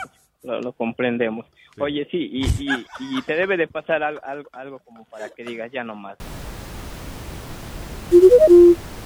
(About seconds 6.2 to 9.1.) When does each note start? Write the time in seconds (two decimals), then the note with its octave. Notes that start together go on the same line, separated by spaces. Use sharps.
8.12 F4
8.21 F#4
8.30 B4
8.39 D#5
8.49 F4